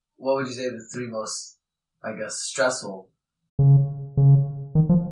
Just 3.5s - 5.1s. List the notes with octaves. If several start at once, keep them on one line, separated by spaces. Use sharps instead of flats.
C#3
C#3
D#3
F3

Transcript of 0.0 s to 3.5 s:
what would you say the three most, I guess, stressful